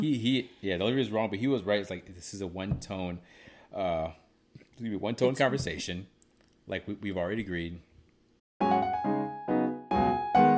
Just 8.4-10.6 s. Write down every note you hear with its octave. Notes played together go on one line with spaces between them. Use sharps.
G#2 F#3 C#4 G#5
F#5
F#5
G#5
C#3 G#3 D#4
C#3 F#3 B3 D#4
C#2 B2 F#3 G#5
D#3 G#3 B3 F#5